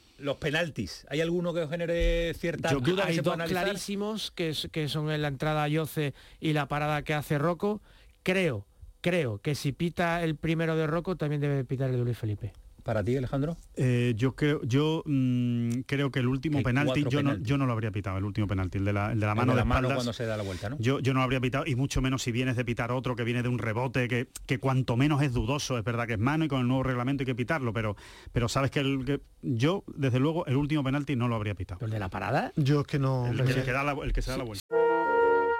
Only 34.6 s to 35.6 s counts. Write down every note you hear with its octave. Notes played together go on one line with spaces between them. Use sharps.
E3 A#4
E3
D2
D2